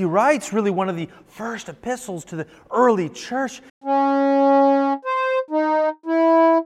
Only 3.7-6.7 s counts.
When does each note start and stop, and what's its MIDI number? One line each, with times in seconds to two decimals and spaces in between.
3.84 4.93 61
5.05 5.39 72
5.50 5.89 63
6.06 6.58 64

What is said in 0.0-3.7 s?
writes really one of the first epistles to the early church,